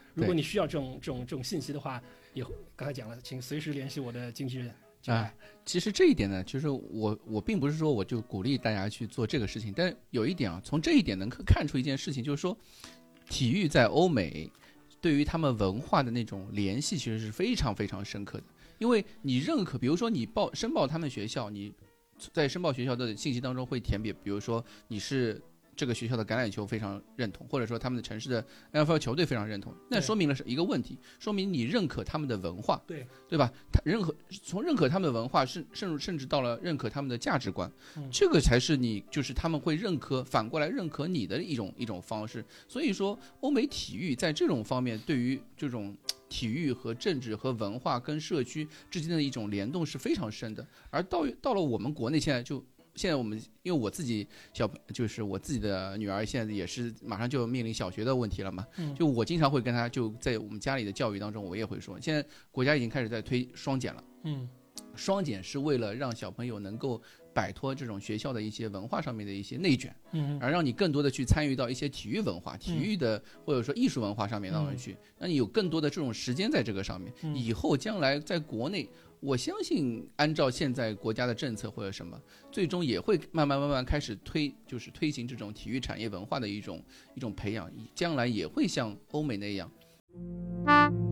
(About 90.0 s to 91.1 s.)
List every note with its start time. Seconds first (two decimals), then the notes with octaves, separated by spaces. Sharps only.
90.12 A1 A2 F3
90.67 D4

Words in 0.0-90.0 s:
如果你需要这种这种这种信息的话，也刚才讲了，请随时联系我的经纪人。啊，其实这一点呢，就是我我并不是说我就鼓励大家去做这个事情，但有一点啊，从这一点能看出一件事情，就是说，体育在欧美对于他们文化的那种联系，其实是非常非常深刻的。因为你认可，比如说你报申报他们学校，你在申报学校的信息当中会填，比比如说你是 这个学校的橄榄球非常认同，或者说他们的城市的 NFL 球队非常认同，那说明了是一个问题，说明你认可他们的文化，对对吧？他认可从认可他们的文化，甚甚甚至到了认可他们的价值观，这个才是你就是他们会认可，反过来认可你的一种一种方式。所以说，欧美体育在这种方面对于这种。体育和政治和文化跟社区之间的一种联动是非常深的，而到到了我们国内现在就现在我们因为我自己小就是我自己的女儿现在也是马上就面临小学的问题了嘛，就我经常会跟她就在我们家里的教育当中，我也会说，现在国家已经开始在推双减了，嗯，双减是为了让小朋友能够。摆脱这种学校的一些文化上面的一些内卷，嗯，而让你更多的去参与到一些体育文化、体育的或者说艺术文化上面当中去，那你有更多的这种时间在这个上面，以后将来在国内，我相信按照现在国家的政策或者什么，最终也会慢慢慢慢开始推，就是推行这种体育产业文化的一种一种培养，将来也会像欧美那样，